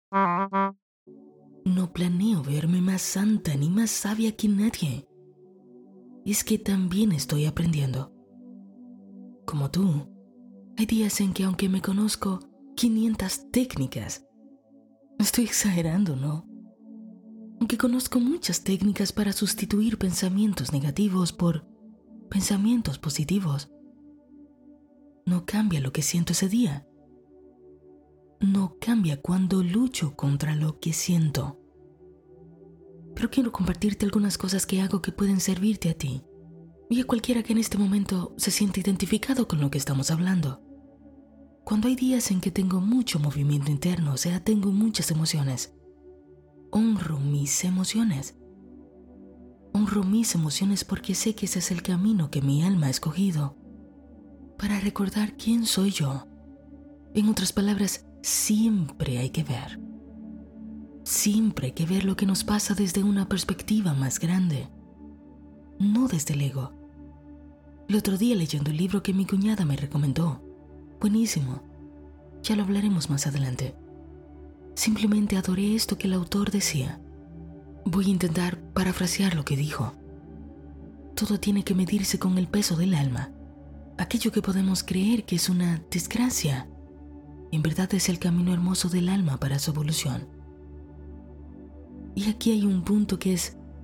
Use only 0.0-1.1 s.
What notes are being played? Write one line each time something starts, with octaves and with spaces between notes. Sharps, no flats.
G3
F3
G3
G3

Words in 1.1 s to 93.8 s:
No planeo verme más santa ni más sabia que nadie. Es que también estoy aprendiendo. Como tú, hay días en que aunque me conozco 500 técnicas, estoy exagerando, ¿no? Aunque conozco muchas técnicas para sustituir pensamientos negativos por pensamientos positivos, no cambia lo que siento ese día no cambia cuando lucho contra lo que siento. Pero quiero compartirte algunas cosas que hago que pueden servirte a ti y a cualquiera que en este momento se siente identificado con lo que estamos hablando. Cuando hay días en que tengo mucho movimiento interno, o sea, tengo muchas emociones, honro mis emociones. Honro mis emociones porque sé que ese es el camino que mi alma ha escogido para recordar quién soy yo. En otras palabras, siempre hay que ver. Siempre hay que ver lo que nos pasa desde una perspectiva más grande, no desde el ego. El otro día leyendo el libro que mi cuñada me recomendó, buenísimo, ya lo hablaremos más adelante. Simplemente adoré esto que el autor decía. Voy a intentar parafrasear lo que dijo. Todo tiene que medirse con el peso del alma. Aquello que podemos creer que es una desgracia en verdad es el camino hermoso del alma para su evolución. Y aquí hay un punto que es